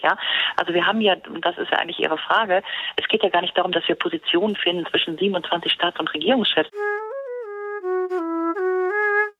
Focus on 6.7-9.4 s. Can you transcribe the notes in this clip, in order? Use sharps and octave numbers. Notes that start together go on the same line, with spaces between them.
G#4
A4
C#5
C#5
B4
G#4
F#4
F#4
E4
G#4
F#4
G#4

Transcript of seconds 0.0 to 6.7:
Ja, Also wir haben ja, und das ist ja eigentlich Ihre Frage, es geht ja gar nicht darum, dass wir Positionen finden zwischen 27 Staats- und Regierungschefs.